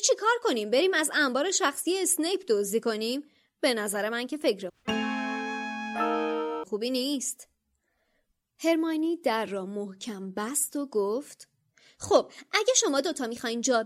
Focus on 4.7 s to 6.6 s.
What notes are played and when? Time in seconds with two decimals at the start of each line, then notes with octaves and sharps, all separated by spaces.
4.88 A3 C4 G#5 F7
5.96 D#4 A#4 F5 A5 E6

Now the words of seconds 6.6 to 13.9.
خوبی نیست. هرماینی در را محکم بست و گفت خب اگه شما دوتا می‌خواین جا